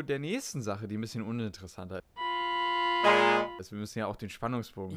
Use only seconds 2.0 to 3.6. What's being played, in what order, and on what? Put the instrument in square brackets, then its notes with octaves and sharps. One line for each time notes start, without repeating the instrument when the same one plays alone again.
[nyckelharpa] F4 B5
[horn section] A#2 G#3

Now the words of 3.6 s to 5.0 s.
ist. Wir müssen ja auch den Spannungsbogen